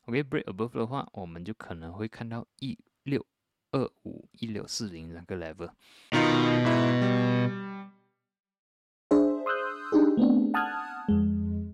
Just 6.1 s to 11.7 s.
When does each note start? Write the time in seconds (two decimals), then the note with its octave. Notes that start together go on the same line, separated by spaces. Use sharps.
6.13 B2 D#3 D#4 F4
6.65 G#2 E4
7.02 G3
9.11 D4 G#4 C5 E5
9.46 C6 D#6 E6 F#6 G6
9.92 D4 D#4 G4 G#4
10.17 A3 B3 C4 D4
10.54 F#5 A5 D#6 F6 F#6 G#6
11.09 F2 G#3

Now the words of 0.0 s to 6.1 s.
OK，break above 的话，我们就可能会看到一六 二五一六四零那个 level。